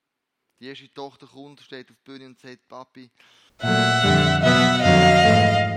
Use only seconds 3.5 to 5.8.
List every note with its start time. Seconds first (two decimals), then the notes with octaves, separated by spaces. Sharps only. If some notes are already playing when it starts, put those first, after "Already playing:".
3.63 A#2 F#3 A3 E5 F#5
4.02 F2 D3 G3
4.42 B2 F#3 B3 E5 F#5
4.82 F2 D3 F#3 D#5 F5
5.22 G#2 E3 A3